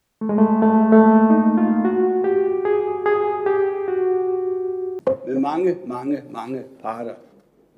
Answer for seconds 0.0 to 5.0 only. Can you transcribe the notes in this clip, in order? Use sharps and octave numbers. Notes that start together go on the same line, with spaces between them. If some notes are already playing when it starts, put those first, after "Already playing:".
A3
G#3
A3
A3
A3
A#3
D#4
F4
F#4
G4
G#4
G#4
G4
F#4